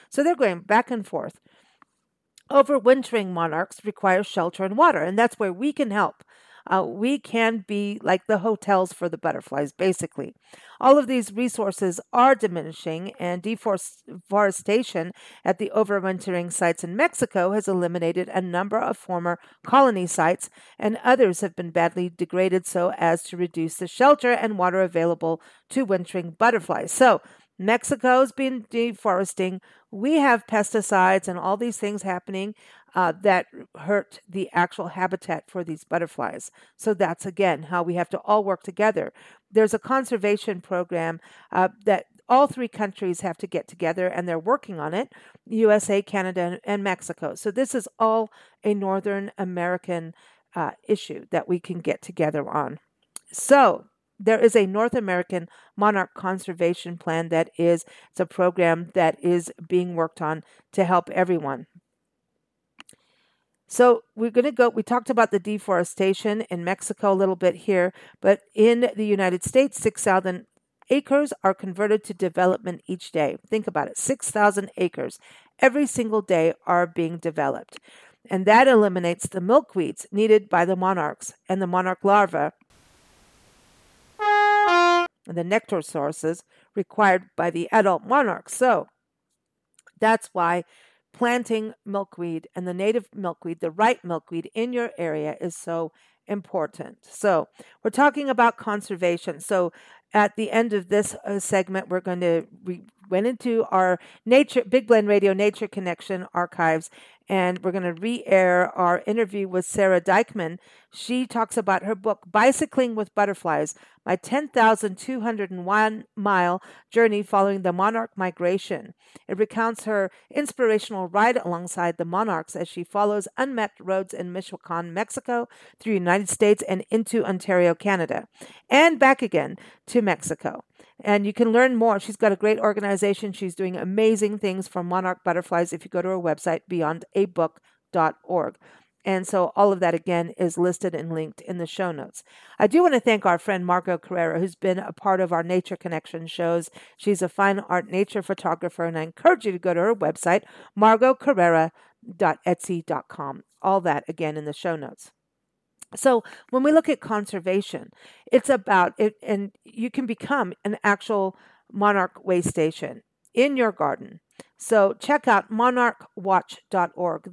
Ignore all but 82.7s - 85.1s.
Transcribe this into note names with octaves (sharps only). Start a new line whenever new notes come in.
G#4
F4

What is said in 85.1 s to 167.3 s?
and the nectar sources required by the adult monarchs. So that's why planting milkweed and the native milkweed, the right milkweed in your area is so important. So, we're talking about conservation. So, at the end of this uh, segment, we're going to we went into our nature Big Blend Radio Nature Connection archives and we're going to re air our interview with Sara Dykman. She talks about her book, Bicycling with Butterflies My 10,201 Mile Journey Following the Monarch Migration. It recounts her inspirational ride alongside the monarchs as she follows unmapped roads in Michoacan, Mexico, through the United States and into Ontario, Canada, and back again to Mexico. And you can learn more. She's got a great organization. She's doing amazing things for monarch butterflies if you go to her website, beyondabook.org. And so all of that again is listed and linked in the show notes. I do want to thank our friend Margot Carrera, who's been a part of our Nature Connection shows. She's a fine art nature photographer, and I encourage you to go to her website, margotcarrera.etsy.com. All that again in the show notes. So when we look at conservation, it's about it, and you can become an actual monarch way station in your garden. So check out monarchwatch.org.